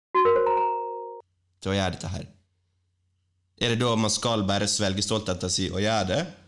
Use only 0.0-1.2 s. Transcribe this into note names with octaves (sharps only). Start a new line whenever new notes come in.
F#4
A#4
C5
A#5
A#5